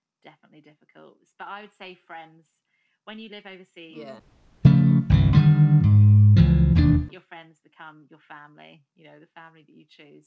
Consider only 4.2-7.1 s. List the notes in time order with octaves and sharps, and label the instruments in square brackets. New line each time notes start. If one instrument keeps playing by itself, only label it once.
[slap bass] C#3 F3 A3
G1 C2 E3
D3 D#3 G3
G#2
C#2 E3 F3
E1 D#2 D3 D4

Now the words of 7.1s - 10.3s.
your friends become your family. You know, the family that you choose.